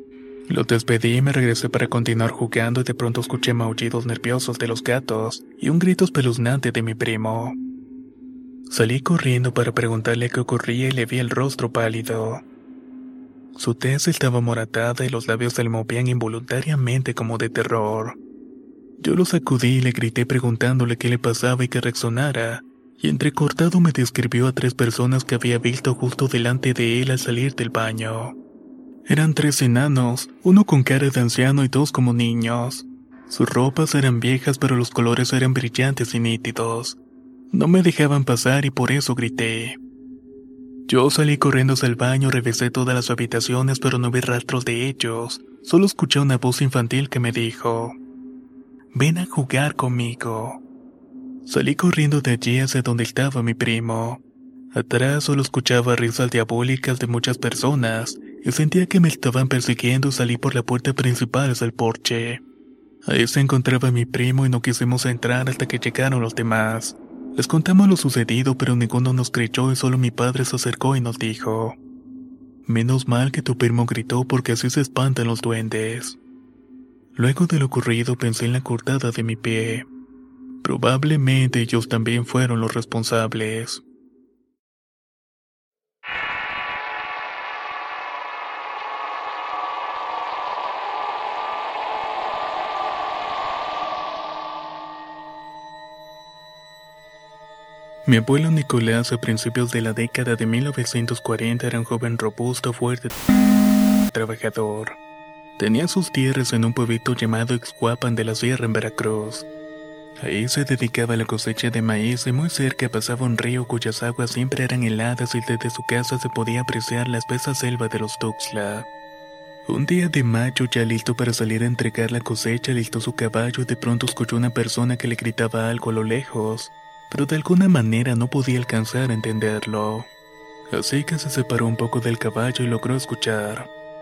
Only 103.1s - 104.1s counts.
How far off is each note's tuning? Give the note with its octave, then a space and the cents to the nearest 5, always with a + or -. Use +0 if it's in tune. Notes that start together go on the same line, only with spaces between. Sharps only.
G#3 +0 C4 -45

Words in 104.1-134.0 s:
trabajador. Tenía sus tierras en un pueblito llamado Exhuapan de la Sierra en Veracruz. Ahí se dedicaba a la cosecha de maíz y muy cerca pasaba un río cuyas aguas siempre eran heladas y desde su casa se podía apreciar la espesa selva de los Tuxtla. Un día de mayo, ya listo para salir a entregar la cosecha, listó su caballo y de pronto escuchó una persona que le gritaba algo a lo lejos pero de alguna manera no podía alcanzar a entenderlo. Así que se separó un poco del caballo y logró escuchar.